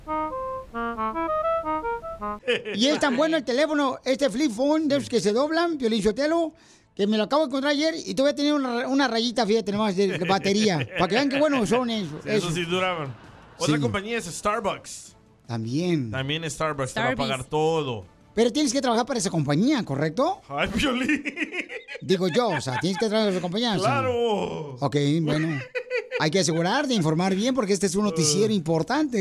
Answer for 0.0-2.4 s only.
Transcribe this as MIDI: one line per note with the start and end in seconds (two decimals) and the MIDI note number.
0.08 0.26 63
0.32 0.59 72
0.74 0.92 58
0.97 1.09 57
1.14 1.26 64
1.28 1.38 75
1.44 1.59 76
1.65 1.78 63
1.84 1.96 70
2.03 2.14 76
2.21 2.33 56